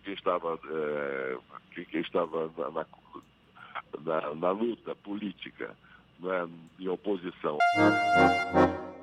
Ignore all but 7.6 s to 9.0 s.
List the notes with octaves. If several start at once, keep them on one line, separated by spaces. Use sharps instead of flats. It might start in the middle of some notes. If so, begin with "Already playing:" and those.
Already playing: F5
G#2 F3 A#3 D#4
F2 D#3 F#3 C4
F2 D#3 F#3 C4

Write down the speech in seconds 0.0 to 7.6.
quem estava, é, quem, estava na, na, na, na luta política né, em oposição